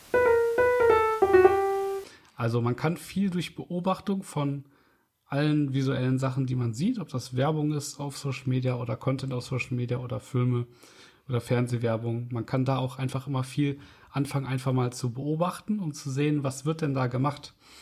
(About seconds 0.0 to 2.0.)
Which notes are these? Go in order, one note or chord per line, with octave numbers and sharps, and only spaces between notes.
B4
A#4
B4
A#4
A4
G4
F#4
G4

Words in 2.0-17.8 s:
Also man kann viel durch Beobachtung von allen visuellen Sachen, die man sieht, ob das Werbung ist auf Social Media oder Content auf Social Media oder Filme oder Fernsehwerbung. Man kann da auch einfach immer viel anfangen, einfach mal zu beobachten, um zu sehen, was wird denn da gemacht.